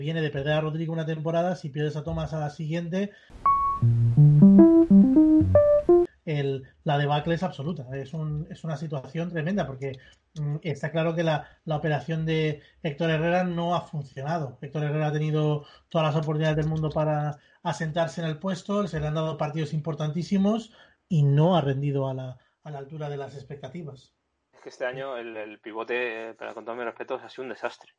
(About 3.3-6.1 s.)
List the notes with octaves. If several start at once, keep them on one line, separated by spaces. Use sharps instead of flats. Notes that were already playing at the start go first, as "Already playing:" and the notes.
C#6
A#2
D3
G3
E4
G3
C4
D#4
F#2
D5
F4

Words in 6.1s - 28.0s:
el, la debacle es absoluta. Es, un, es una situación tremenda porque mm, está claro que la, la, operación de Héctor Herrera no ha funcionado. Héctor Herrera ha tenido todas las oportunidades del mundo para asentarse en el puesto, se le han dado partidos importantísimos y no ha rendido a la, a la altura de las expectativas que este año el, el pivote, pero con todo mi respeto, ha sido un desastre.